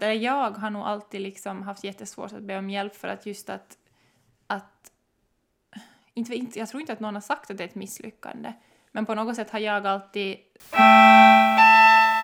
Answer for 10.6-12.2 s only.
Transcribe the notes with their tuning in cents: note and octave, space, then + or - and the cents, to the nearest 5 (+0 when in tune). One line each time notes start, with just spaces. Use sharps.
A3 +0 E5 +0 G5 +0
E5 +0 A5 +25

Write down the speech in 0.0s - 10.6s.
eller jag har nog alltid liksom haft jättesvårt att be om hjälp för att just att... att inte, inte, jag tror inte att någon har sagt att det är ett misslyckande, men på något sätt har jag alltid